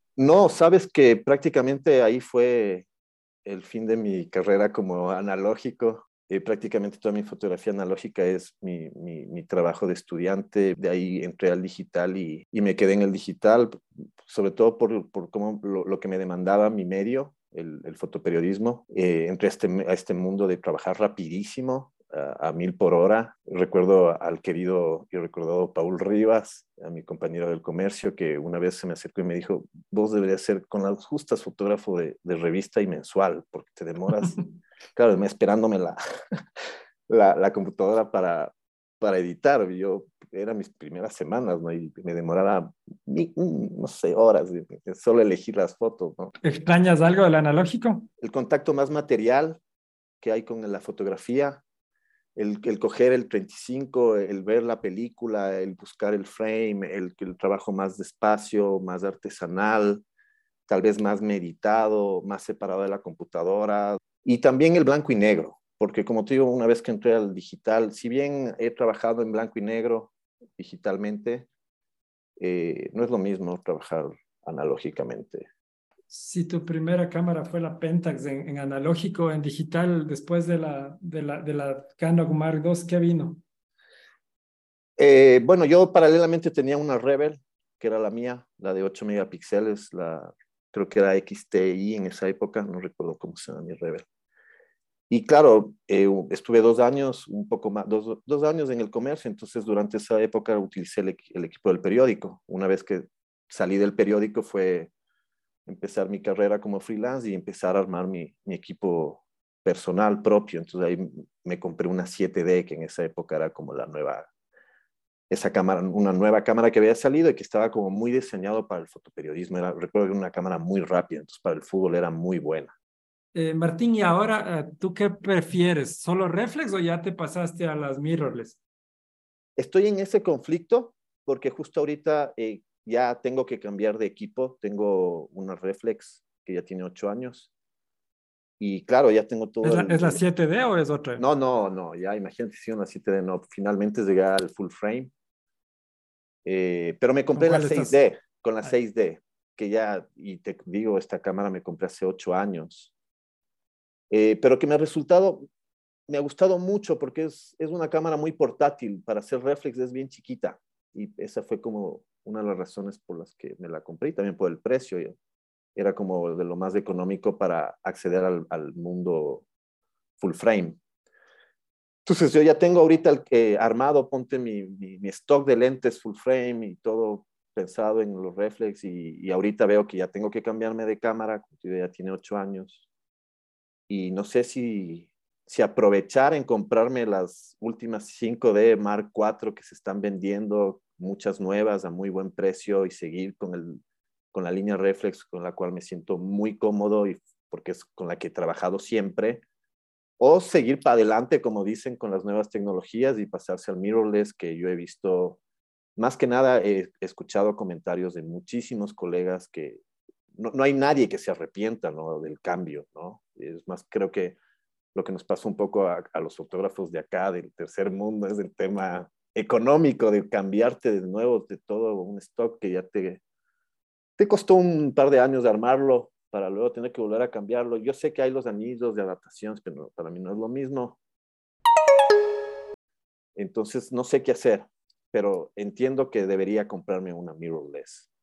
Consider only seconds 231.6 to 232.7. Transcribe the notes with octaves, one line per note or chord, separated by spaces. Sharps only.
A#5
D#5
C#5
G#5
G#4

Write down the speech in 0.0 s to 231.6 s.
No, sabes que prácticamente ahí fue el fin de mi carrera como analógico. Eh, prácticamente toda mi fotografía analógica es mi, mi, trabajo de estudiante. De ahí entré al digital y, y me quedé en el digital, sobre todo por, por cómo lo, lo, que me demandaba mi medio, el, el fotoperiodismo. Eh, entré a este, a este mundo de trabajar rapidísimo, a, mil por hora. Recuerdo al querido y recordado Paul Rivas, a mi compañero del comercio, que una vez se me acercó y me dijo, vos deberías ser con las justas fotógrafo de, de revista y mensual, porque te demoras, claro, me esperándome la, la, la, computadora para, para editar. Yo, eran mis primeras semanas, ¿no? Y me demoraba, no sé, horas de, de solo elegir las fotos, ¿no? ¿Extrañas algo del analógico? El contacto más material que hay con la fotografía, el, el, coger el 35, el ver la película, el buscar el frame, el, el trabajo más despacio, más artesanal, tal vez más meditado, más separado de la computadora, y también el blanco y negro, porque como te digo, una vez que entré al digital, si bien he trabajado en blanco y negro digitalmente, eh, no es lo mismo trabajar analógicamente si tu primera cámara fue la Pentax en, analógico, en digital, después de la, de la, de la Canon Mark II, ¿qué vino? Eh, bueno, yo paralelamente tenía una Rebel, que era la mía, la de 8 megapíxeles, la, creo que era XTI en esa época, no recuerdo cómo se llama mi Rebel. Y claro, eh, estuve dos años, un poco más, dos, dos, años en el comercio, entonces durante esa época utilicé el equipo del periódico. Una vez que salí del periódico fue empezar mi carrera como freelance y empezar a armar mi, mi equipo personal propio. Entonces ahí me compré una 7D, que en esa época era como la nueva, esa cámara, una nueva cámara que había salido y que estaba como muy diseñado para el fotoperiodismo. Era, recuerdo que era una cámara muy rápida, entonces para el fútbol era muy buena. Eh, Martín, y ahora, eh, ¿tú qué prefieres? ¿Solo reflex o ya te pasaste a las mirrorless? Estoy en ese conflicto porque justo ahorita eh, ya tengo que cambiar de equipo. Tengo una reflex que ya tiene ocho años. Y claro, ya tengo todo. ¿Es la, el... ¿es la 7D o es otra? No, no, no, ya imagínate si una 7D no. Finalmente llegué al full frame. Eh, pero me compré la 6D, con la 6D, que ya, y te digo, esta cámara me compré hace ocho años. Eh, pero que me ha resultado, me ha gustado mucho porque es, es una cámara muy portátil. Para hacer reflex es bien chiquita. Y esa fue como una de las razones por las que me la compré y también por el precio. Era como de lo más económico para acceder al, al mundo full frame. Entonces yo ya tengo ahorita el, eh, armado, ponte mi, mi, stock de lentes full frame y todo pensado en los reflex y, y, ahorita veo que ya tengo que cambiarme de cámara, ya tiene ocho años y no sé si, si aprovechar en comprarme las últimas 5D Mark IV que se están vendiendo, muchas nuevas a muy buen precio y seguir con, el, con la línea reflex con la cual me siento muy cómodo y porque es con la que he trabajado siempre o seguir para adelante, como dicen, con las nuevas tecnologías y pasarse al mirrorless, que yo he visto, más que nada he escuchado comentarios de muchísimos colegas que no, no hay nadie que se arrepienta ¿no? del cambio, ¿no? Es más, creo que lo que nos pasa un poco a, a, los fotógrafos de acá, del tercer mundo, es el tema económico, de cambiarte de nuevo de todo un stock que ya te, te costó un par de años de armarlo, para luego tener que volver a cambiarlo. Yo sé que hay los anillos de adaptación, pero para mí no es lo mismo.